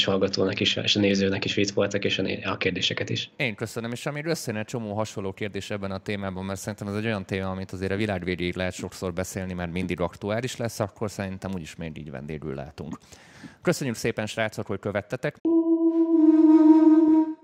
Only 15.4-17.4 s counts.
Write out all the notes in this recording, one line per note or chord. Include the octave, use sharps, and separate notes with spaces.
E4
D#4